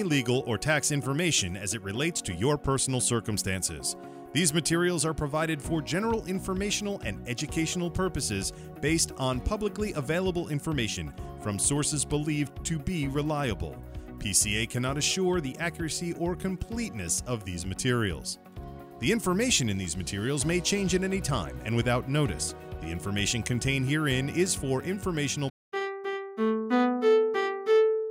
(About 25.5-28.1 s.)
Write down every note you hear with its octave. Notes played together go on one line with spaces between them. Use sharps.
G4
G4
A3
B3
A4
G4
A4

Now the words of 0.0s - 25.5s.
legal or tax information as it relates to your personal circumstances. These materials are provided for general informational and educational purposes based on publicly available information from sources believed to be reliable. PCA cannot assure the accuracy or completeness of these materials. The information in these materials may change at any time and without notice. The information contained herein is for informational